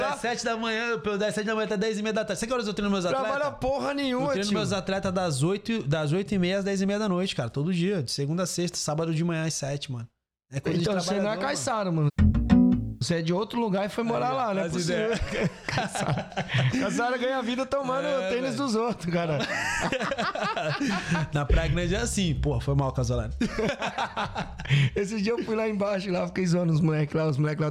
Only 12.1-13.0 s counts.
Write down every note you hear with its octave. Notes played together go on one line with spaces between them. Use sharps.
E1
A#1
F#3 B3
A1